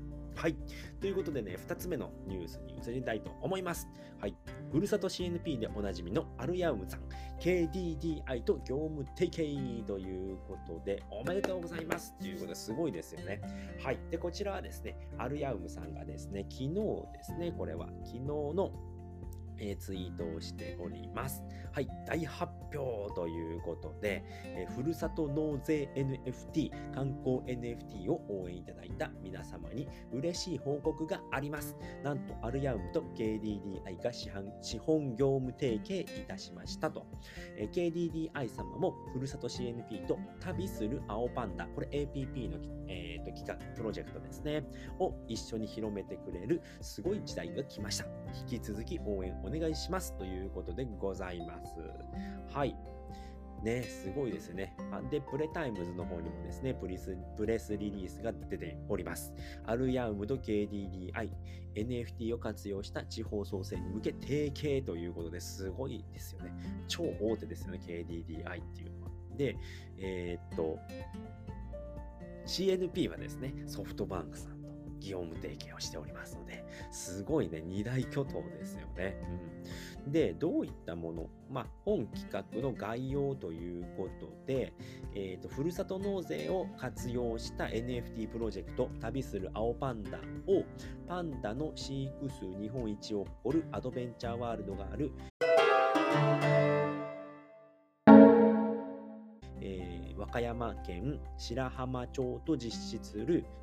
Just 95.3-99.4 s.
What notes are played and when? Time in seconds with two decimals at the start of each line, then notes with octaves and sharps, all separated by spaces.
95.41 B4 E5
95.57 G4 G#4 A#4 C5 G5
95.95 D#4 E4 D5
96.10 D3 A3 E4
96.41 G2 D3 D4 C5 E5
98.07 A3 C#4 A#4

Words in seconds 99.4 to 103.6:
えー、和歌山県白浜町と実施する、